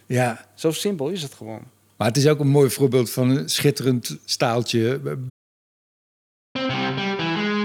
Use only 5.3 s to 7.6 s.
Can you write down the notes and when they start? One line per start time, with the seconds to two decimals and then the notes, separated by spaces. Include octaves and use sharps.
6.56 C4
6.70 C3 G3
6.98 G3
7.19 E3
7.36 G#3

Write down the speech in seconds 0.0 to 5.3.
Ja, Zo simpel is het gewoon. maar het is ook een mooi voorbeeld van een schitterend staaltje eh,